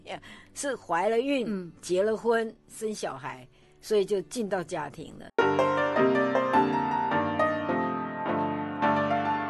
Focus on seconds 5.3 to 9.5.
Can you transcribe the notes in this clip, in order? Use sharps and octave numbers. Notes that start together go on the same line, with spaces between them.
G2 D3 G3 A#4
C5
D5
C3 G3 A#3 D#5
D5
C5
F2 D3 G3 A#3 A5
A#5
A#5
G2 D#3 A#3 D5
D#5
C3 F3 A3
G2 D3 F3 A3
G2 D3 A3 D5
D5
F5
A5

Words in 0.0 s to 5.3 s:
是怀了孕，嗯、结了婚生小孩，所以就进到家庭了。